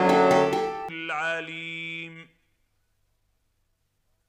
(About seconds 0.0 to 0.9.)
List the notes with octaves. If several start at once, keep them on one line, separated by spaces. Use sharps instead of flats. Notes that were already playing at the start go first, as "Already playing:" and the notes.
Already playing: F#2 D3 F#3 F4
G4 A4
G4 A4
G4 A4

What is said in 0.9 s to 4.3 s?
العليم.